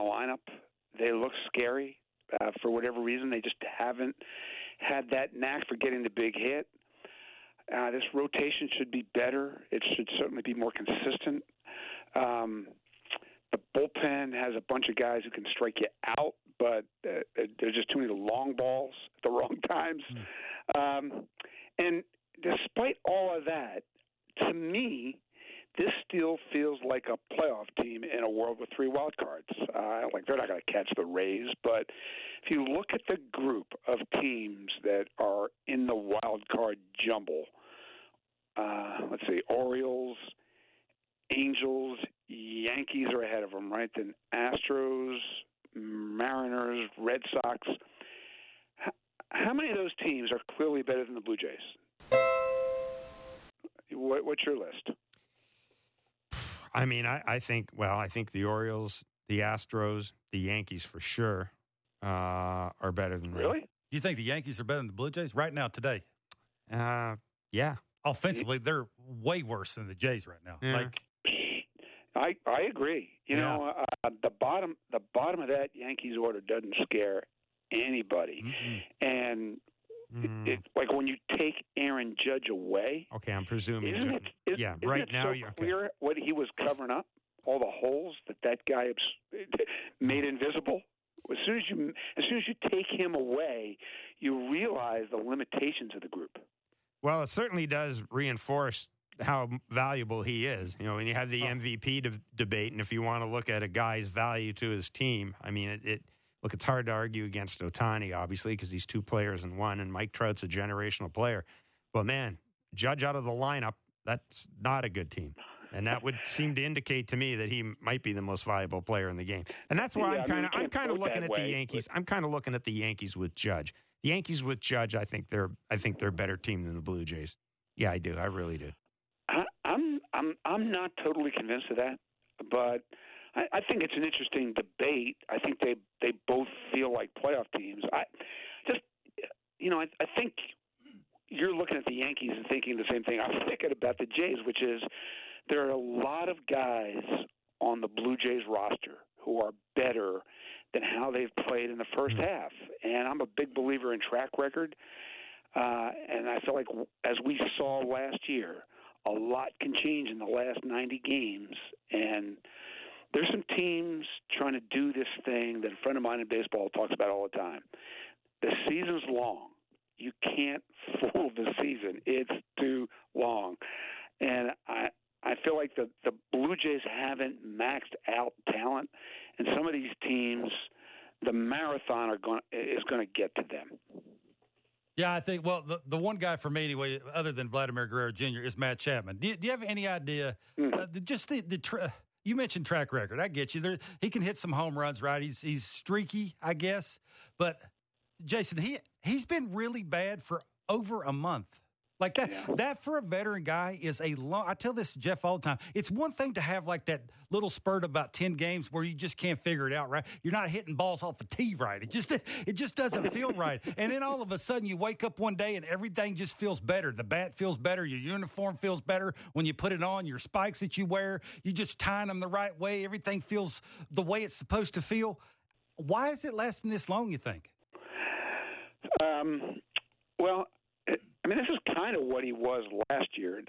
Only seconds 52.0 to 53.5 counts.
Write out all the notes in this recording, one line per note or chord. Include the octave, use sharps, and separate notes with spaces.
C5 E5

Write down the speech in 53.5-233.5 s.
What, what's your list? I mean, I, I, think, well, I think the Orioles, the Astros, the Yankees for sure uh, are better than Really? Do you think the Yankees are better than the Blue Jays right now today? Uh, yeah. Offensively, they're way worse than the Jays right now. Yeah. Like, I I agree. You Yeah. know, uh, the bottom the bottom of that Yankees order doesn't scare anybody, mm-mm. and Mm. it, like when you take Aaron Judge away, Okay, I'm presuming. isn't it? Is, yeah, isn't right it now so you're okay. clear what he was covering up, all the holes that that guy made invisible. As soon as you as soon as you take him away, you realize the limitations of the group. Well, it certainly does reinforce how valuable he is. You know, when you have the Oh. MVP de- debate, and if you want to look at a guy's value to his team, I mean, it, it look, it's hard to argue against Ohtani, obviously, because he's two players in one, and Mike Trout's a generational player. But man, Judge out of the lineup, that's not a good team. And that would seem to indicate to me that he might be the most valuable player in the game. And that's why Yeah, I I'm kind of you I'm kind of looking at the way, Yankees. I'm kind of looking at the Yankees with Judge. The Yankees with Judge, I think they're I think they're a better team than the Blue Jays. Yeah, I do. I really do. I, I'm I'm I'm not totally convinced of that, but I, I think it's an interesting debate. I think they they both feel like playoff teams. I just you know I, I think you're looking at the Yankees and thinking the same thing I'm thinking about the Jays, which is there are a lot of guys on the Blue Jays roster who are better than how they've played in the first half, and I'm a big believer in track record. Uh, and I feel like as we saw last year, a lot can change in the last 90 games. And there's some teams trying to do this thing that a friend of mine in baseball talks about all the time. The season's long. You can't fool the season. It's too long. And I I feel like the the Blue Jays haven't maxed out talent, and some of these teams, the marathon are going is going to get to them. Yeah, I think. Well, the, the one guy for me anyway, other than Vladimir Guerrero Jr., is Matt Chapman. Do you, do you have any idea? Uh, just the the tra- you mentioned track record. I get you. There, he can hit some home runs, right? He's he's streaky, I guess. But Jayson, he he's been really bad for over a month. Like that, that for a veteran guy is a long. I tell this to Jeff all the time. It's one thing to have like that little spurt about ten games where you just can't figure it out. Right, you're not hitting balls off a tee right. It just it just doesn't feel right. And then all of a sudden you wake up one day and everything just feels better. The bat feels better. Your uniform feels better when you put it on. Your spikes that you wear, you just tying them the right way. Everything feels the way it's supposed to feel. Why is it lasting this long? You think? Um, well, I mean, this is kind of what he was last year.